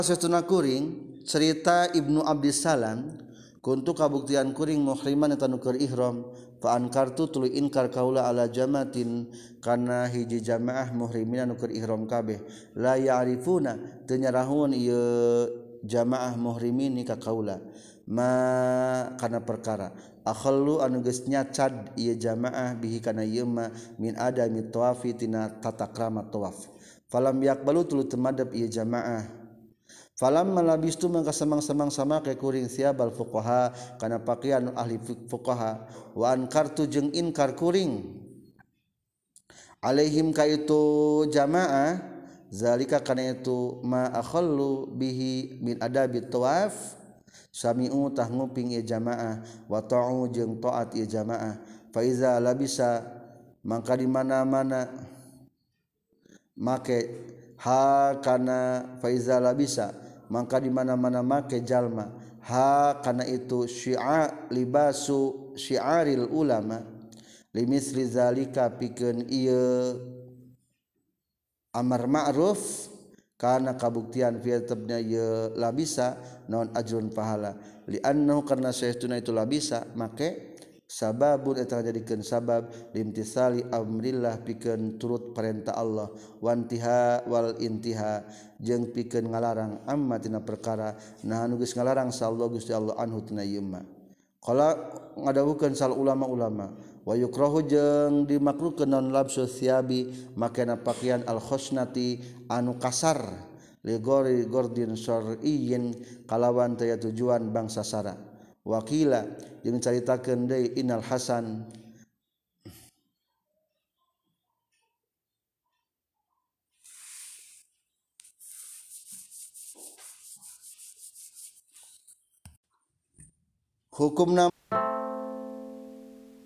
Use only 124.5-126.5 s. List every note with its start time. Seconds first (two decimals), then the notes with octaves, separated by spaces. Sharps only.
124.72 A3 C4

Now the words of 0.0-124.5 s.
sesuna kuring cerita Ibnu Abdissalam Kuntu kabuktian kuring muhriman eta nuker ihram fa ankartu tuluy inkar kaula ala jamatin kana hiji jamaah muhrimina nuker ihram kabeh. La ya'rifuna teu nyarahun ieu jamaah muhrimin ka kaula. Ma kana perkara akhallu anu geus nyacad ieu jamaah bihi kana ieu ma min adami tawafi tina tatakrama tawaf. Falam yaqbalu tuluy temadep ieu jamaah. Falam malabistu mangka semang-semang sama ke kuring siabal fuqaha kana pakaian ahli fuqaha. Wa ankartu jeung inkar kuring. Alaihim ka itu jamaah zalika kana itu ma akhallu bihi min adabi tawaf. Sami'u tah nguping ya jamaah wa ta'u jeung taat ya jamaah fa iza labisa mangka di mana-mana make ha kana fa iza labisa maka di mana-mana make jalma. Ha karena itu syi'a libasu syiaril ulama. Limis rizalika pikeun ieu amar ma'ruf. Karena kabuktian fiatnya ye labisa non ajrun pahala. Li annahu karena sayyiduna itu labisa make sababun eta jadikeun sabab limtisali amrillah pikeun turut perintah Allah. Wantiha wal intiha jeung pikeun ngalarang amma tina perkara. Nah anu geus ngalarang sallallahu Gusti Allah anhu tina ieu qala ngadawukeun sal ulama-ulama wa yukrahu jeung dimakruhkeun non labsu thiabi makana pakaian al khusnati anu kasar li gori gordin syar'iyyin kalawan taya tujuan bangsa sara wakila jeung caritakeun deui innal hasan. Hukumna